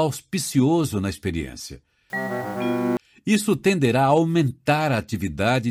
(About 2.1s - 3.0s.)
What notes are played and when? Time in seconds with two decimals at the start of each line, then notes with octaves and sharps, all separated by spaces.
2.13 C3 G3
2.27 B2
2.40 G#2
2.54 B2
2.60 B3 F4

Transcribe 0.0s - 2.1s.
auspicioso na experiência.